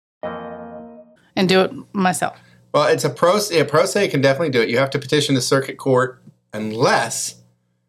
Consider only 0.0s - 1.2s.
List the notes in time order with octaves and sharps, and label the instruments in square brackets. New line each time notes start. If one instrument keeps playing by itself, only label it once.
[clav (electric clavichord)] F2 E3 F3 [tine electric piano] A#3 [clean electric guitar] D#5